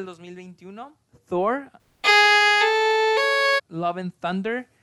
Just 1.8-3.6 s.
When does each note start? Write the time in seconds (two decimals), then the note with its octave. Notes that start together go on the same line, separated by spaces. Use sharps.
2.04 G#4
2.61 A4
3.17 C#5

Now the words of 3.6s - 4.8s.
Love and Thunder,